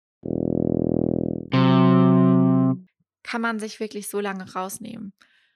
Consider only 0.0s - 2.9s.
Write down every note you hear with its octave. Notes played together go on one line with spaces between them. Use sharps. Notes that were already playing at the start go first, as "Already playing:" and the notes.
E1
C3 F#3